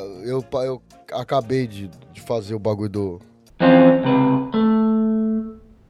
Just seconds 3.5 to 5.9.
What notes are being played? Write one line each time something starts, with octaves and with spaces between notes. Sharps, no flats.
F2 E3 C4 C#4 F4
C#2 C3 B4
A3